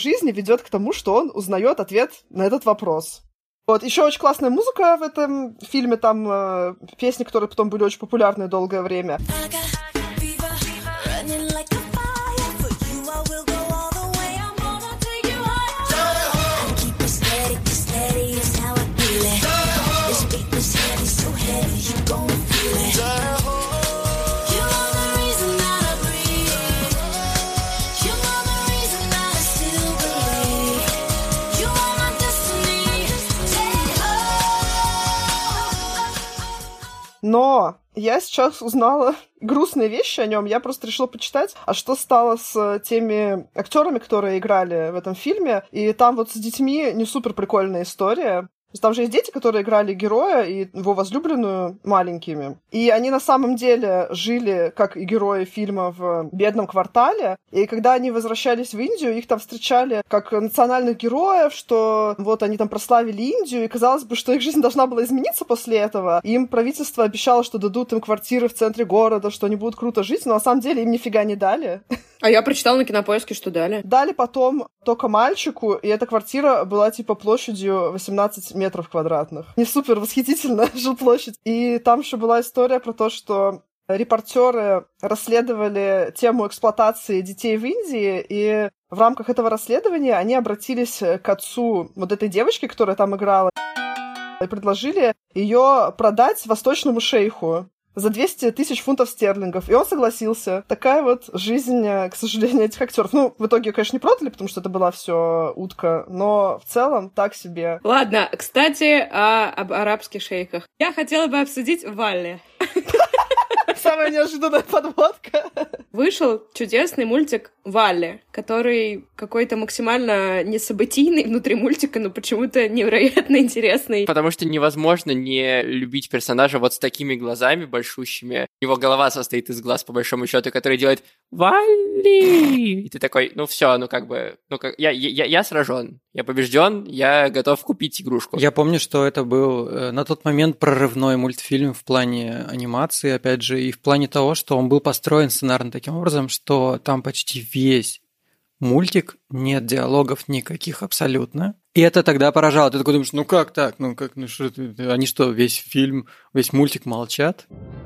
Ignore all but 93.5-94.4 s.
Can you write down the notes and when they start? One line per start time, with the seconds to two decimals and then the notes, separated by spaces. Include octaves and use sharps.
93.56 D#4 F#5
93.76 B3 G5
93.96 B3
94.15 F#4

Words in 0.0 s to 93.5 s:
жизни ведет к тому, что он узнает ответ на этот вопрос. Вот, еще очень классная музыка в этом фильме, там э, песни, которые потом были очень популярны долгое время. Но я сейчас узнала грустные вещи о нем. Я просто решила почитать, а что стало с теми актерами, которые играли в этом фильме. И там вот с детьми не супер прикольная история там же есть дети, которые играли героя и его возлюбленную маленькими. И они на самом деле жили, как и герои фильма, в бедном квартале. И когда они возвращались в Индию, их там встречали как национальных героев, что вот они там прославили Индию, и казалось бы, что их жизнь должна была измениться после этого. Им правительство обещало, что дадут им квартиры в центре города, что они будут круто жить, но на самом деле им нифига не дали. А я прочитала на кинопоиске, что дали. Дали потом только мальчику, и эта квартира была типа площадью 18 метров квадратных. Не супер восхитительная жилплощадь. И там еще была история про то, что репортеры расследовали тему эксплуатации детей в Индии, и в рамках этого расследования они обратились к отцу вот этой девочки, которая там играла,